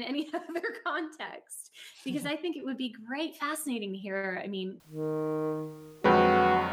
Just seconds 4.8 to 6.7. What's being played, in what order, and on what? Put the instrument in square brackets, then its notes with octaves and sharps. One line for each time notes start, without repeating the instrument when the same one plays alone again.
[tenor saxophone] D#3
[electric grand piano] F2 D3 F#3 [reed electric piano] G#3 B4 G5 [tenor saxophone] F#4